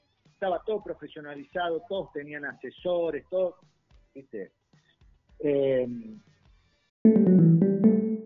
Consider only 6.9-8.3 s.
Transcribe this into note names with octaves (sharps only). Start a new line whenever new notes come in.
A3
G3
F#3
E3
G3
A3